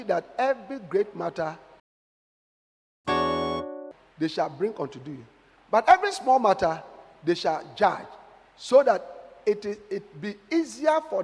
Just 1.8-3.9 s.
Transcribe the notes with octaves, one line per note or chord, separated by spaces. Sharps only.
E2 D4 F#4 C#5 C#6